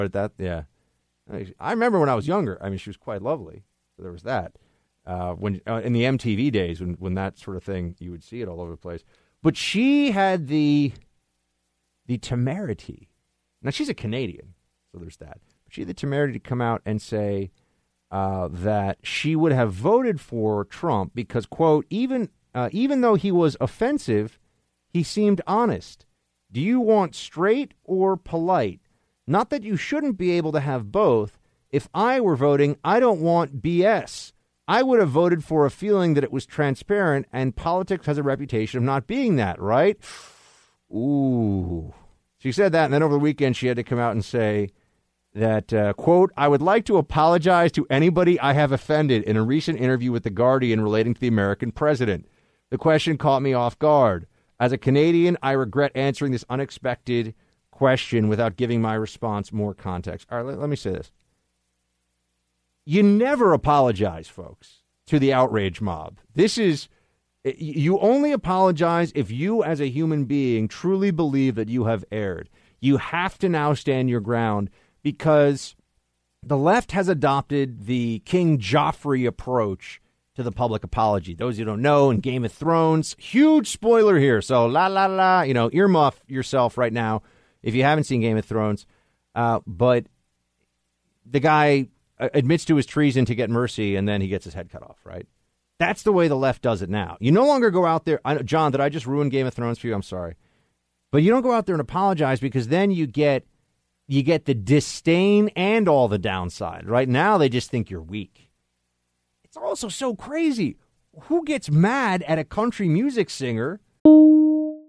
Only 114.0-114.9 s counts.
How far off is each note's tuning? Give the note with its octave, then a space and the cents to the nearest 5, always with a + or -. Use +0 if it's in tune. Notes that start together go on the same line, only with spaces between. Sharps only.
D#4 -15